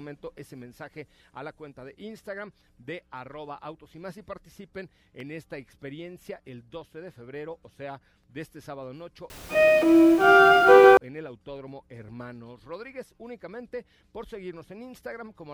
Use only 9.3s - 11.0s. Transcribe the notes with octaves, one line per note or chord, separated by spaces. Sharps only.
D#5
E4
G4 F5
G4 B4